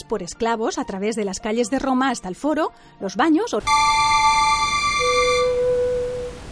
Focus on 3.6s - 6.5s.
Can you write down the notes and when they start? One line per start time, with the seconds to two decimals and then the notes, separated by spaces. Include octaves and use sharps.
3.67 A5 D6 C7
4.99 B4